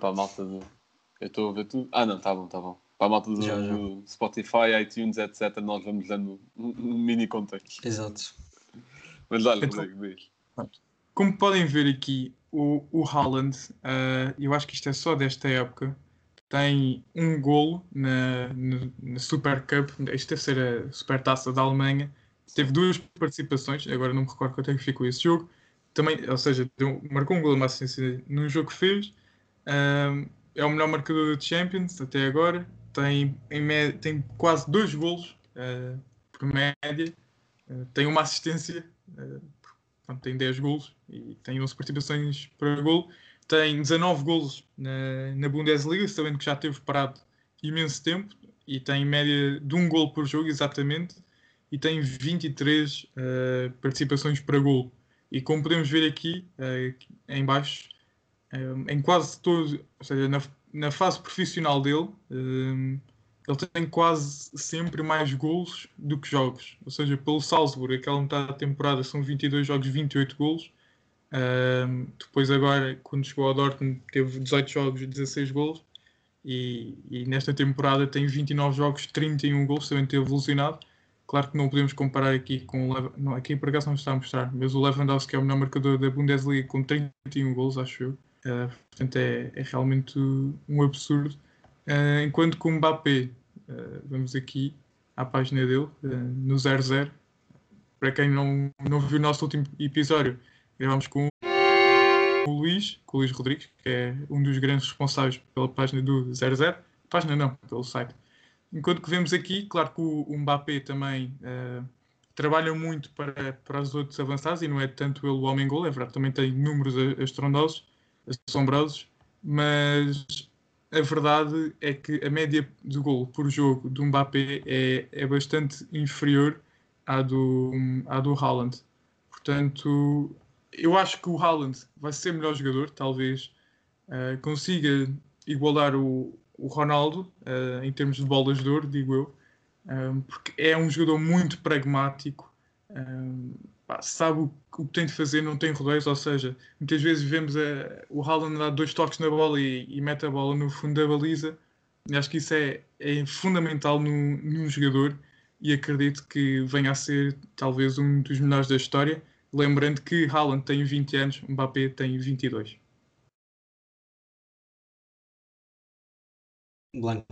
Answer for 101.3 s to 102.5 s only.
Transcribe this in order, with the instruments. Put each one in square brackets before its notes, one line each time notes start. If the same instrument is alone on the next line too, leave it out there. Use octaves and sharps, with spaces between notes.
[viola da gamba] F4 G4 C#5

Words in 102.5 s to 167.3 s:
o Luís, com o Luís Rodrigues, que é um dos grandes responsáveis pela página do 00. Página não, pelo site. Enquanto que vemos aqui, claro que o, Mbappé também trabalha muito para, para os outros avançados e não é tanto ele o homem-gol, é verdade, também tem números a- astrondosos, assombrosos, mas a verdade é que a média de gol por jogo do Mbappé é, é bastante inferior à do, à do Haaland. Portanto, eu acho que o Haaland vai ser melhor jogador, talvez eh, consiga igualar o, o Ronaldo eh, em termos de bolas de ouro, digo eu, um, porque é um jogador muito pragmático, um, sabe o, o que tem de fazer, não tem rodeios, ou seja, muitas vezes vemos a- o Haaland dar dois toques na bola e, e mete a bola no fundo da baliza. E acho que isso é, é fundamental num, num jogador e acredito que venha a ser talvez um dos melhores da história. Lembrando que Haaland tem 20 anos, Mbappé tem 22. Blanco,